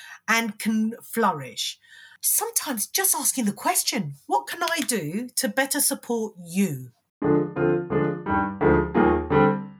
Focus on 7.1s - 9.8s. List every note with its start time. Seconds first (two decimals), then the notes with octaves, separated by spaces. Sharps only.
7.22 D3 F3 G#3 D4
7.56 D3 F3 C4 F4
7.90 D3 F3 G#3 D4 F4
8.26 G2 D#3 G3
8.61 D2 D3 F3 G#3 D#4
8.94 D#2 D#3 A#3 F4 G#4
9.30 D3 G3 C4